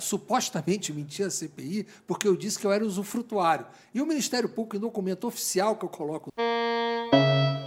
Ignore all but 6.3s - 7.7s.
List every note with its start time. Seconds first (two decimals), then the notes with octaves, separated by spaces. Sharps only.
6.39 A#3
7.13 C#3 E5